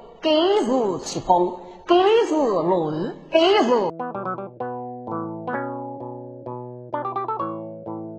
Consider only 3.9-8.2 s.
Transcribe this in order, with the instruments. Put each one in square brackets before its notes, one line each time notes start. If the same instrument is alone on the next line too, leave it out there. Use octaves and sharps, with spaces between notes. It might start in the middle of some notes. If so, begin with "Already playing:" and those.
Already playing: [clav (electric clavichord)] E3
B3
B2 G3
F#3
G3
B2 B3
A2 E3
B3
B2 C#4
B2
B2
B2 D4
G4
G4
A4
A2 E3 C#5
A2 E3